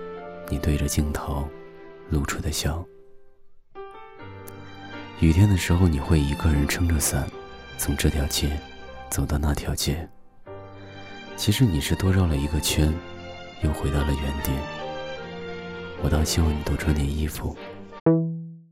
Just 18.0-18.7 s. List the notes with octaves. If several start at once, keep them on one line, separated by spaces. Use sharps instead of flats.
E3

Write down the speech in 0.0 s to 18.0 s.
你对着镜头露出的笑。雨天的时候，你会一个人撑着伞，从这条街走到那条街。其实你是多绕了一个圈，又回到了原点。我倒希望你多穿点衣服，